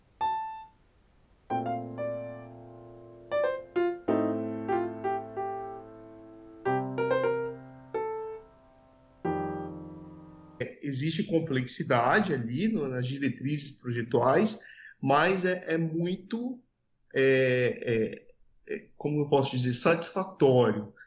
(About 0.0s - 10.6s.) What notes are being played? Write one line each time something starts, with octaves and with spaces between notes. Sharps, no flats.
A5
A#2 A3 C4 G5
F5
D5
D5
C5
F4
A2 A3 C4 D#4
G4
F4
G4
G4
C3 G3 C4 G4
A#4
C5
A#4
A4
F2 D#3 G3 G4